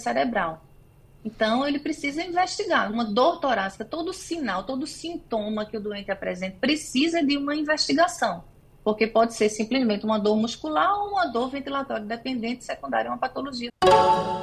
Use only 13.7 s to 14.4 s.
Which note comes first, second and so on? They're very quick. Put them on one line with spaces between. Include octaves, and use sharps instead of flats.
F#4 C#5 A4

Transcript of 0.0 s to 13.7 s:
cerebral. Então, ele precisa investigar. Uma dor torácica, todo sinal, todo sintoma que o doente apresenta precisa de uma investigação porque pode ser simplesmente uma dor muscular ou uma dor ventilatória dependente secundária uma patologia